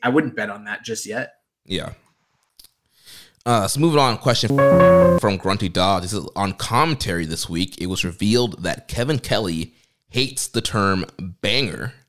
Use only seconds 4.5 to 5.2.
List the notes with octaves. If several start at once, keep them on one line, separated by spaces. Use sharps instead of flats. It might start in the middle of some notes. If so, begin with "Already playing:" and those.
Already playing: C#3
C#5
F2
C#5
C5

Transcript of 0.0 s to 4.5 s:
I wouldn't bet on that just yet. Yeah. Uh, so moving on, question